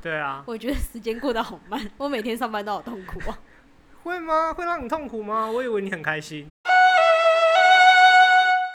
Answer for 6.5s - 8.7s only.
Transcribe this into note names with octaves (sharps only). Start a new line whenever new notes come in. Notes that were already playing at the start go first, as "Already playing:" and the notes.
F#5
E5
F#5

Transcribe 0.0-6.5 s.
对啊，我觉得时间过得好慢，我每天上班都好痛苦哦。会吗？会让你痛苦吗？我以为你很开心。